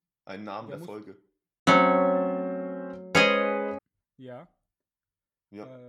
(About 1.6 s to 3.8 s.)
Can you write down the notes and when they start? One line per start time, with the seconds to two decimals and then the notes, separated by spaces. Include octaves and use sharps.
1.67 F#3 A3 C4 C#4 C5
3.15 G#3 C#4 G#4 B4 C5 D#5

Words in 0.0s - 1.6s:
Einen Namen Ja, der muss- Folge.